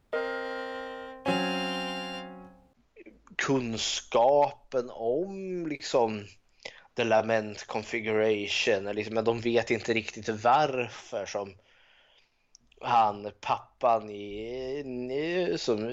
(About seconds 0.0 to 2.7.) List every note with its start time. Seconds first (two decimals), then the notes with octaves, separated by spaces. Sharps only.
0.13 C4 A#4 D#5
1.26 F#3 C4 C#4 F5 G#5